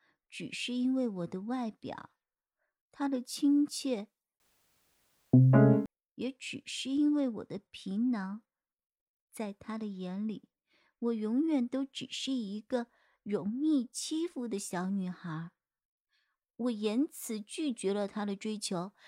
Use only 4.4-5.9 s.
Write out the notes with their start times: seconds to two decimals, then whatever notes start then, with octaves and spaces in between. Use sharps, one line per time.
5.33 C3
5.53 G#3 A3 C#4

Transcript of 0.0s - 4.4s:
只是因为我的外表，他的亲切